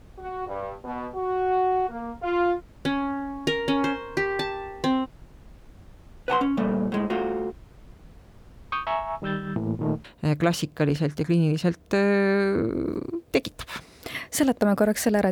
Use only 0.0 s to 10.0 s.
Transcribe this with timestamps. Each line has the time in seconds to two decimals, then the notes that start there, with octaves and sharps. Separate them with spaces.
0.18 F#4
0.48 G2
0.84 B2
1.15 F#4
1.89 A#3
2.23 F4
2.85 C#4
3.47 A#4
3.68 C#4
3.84 C5
4.17 G4
4.39 A5
4.84 C4
6.28 B4 F#5 A5 C6
6.41 C#4
6.57 A#2 G3 A3
6.92 A2 G#3
7.10 A3 F4 F#4
8.72 C#6 D#6 G6
8.87 E5 G#5 A#5 C#6 E6
9.22 D#3 G3 E6 G6 A6
9.56 A2 E3 A#3
9.79 A#2 D#3 A3